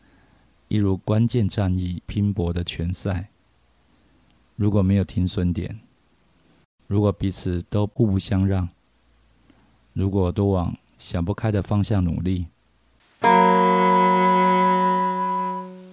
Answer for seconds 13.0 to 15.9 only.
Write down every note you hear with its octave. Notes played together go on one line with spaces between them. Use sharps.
F#3 A#3 B5